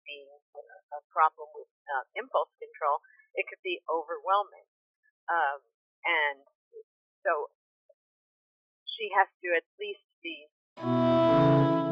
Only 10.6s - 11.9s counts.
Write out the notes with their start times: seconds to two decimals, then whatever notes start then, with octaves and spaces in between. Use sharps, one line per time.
10.82 B2 B3 E4 F#4
11.26 C#3 E3 C#4 A4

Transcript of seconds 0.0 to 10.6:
being a problem with uh, impulse control, it could be overwhelming. Um, and so she has to at least be